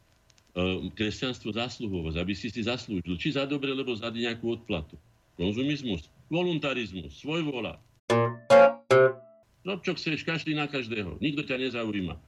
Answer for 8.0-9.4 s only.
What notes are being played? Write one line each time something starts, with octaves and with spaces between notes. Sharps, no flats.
A#2
F3 A#3 C#4
C3